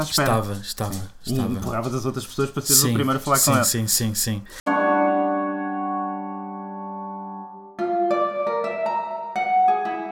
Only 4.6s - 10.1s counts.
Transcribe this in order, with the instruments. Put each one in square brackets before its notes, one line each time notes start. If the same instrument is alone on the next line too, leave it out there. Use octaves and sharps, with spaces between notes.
[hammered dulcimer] G3 D4 C#5 F#5
[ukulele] F4
D5
A#4
E5
A#5
F#5
G#4
E4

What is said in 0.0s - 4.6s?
à espera. estava, estava, E estava. empurravas as outras pessoas para seres Sim, o primeiro a falar sim, com ela. Sim, sim, sim.